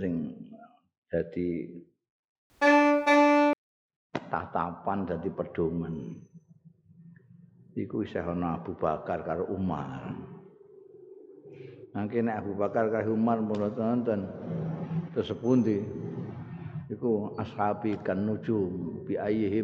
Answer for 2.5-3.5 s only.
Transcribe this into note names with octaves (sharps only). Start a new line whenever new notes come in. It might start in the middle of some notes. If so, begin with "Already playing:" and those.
D4
D4